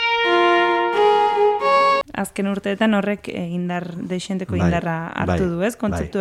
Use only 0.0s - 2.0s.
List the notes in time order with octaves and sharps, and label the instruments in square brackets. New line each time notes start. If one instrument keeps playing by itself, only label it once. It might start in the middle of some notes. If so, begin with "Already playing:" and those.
Already playing: [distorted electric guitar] A#4
[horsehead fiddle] F4
G#4
C#5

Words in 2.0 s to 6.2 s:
Azken urteetan horrek indar deixenteko bai, indarra hartu bai, du, ez? Kontzeptu